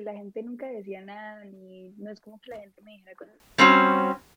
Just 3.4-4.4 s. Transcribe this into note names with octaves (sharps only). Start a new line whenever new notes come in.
G3 C4 C#4 F#4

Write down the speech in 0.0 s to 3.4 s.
la gente nunca decía nada, ni no es como que la gente me dijera cosas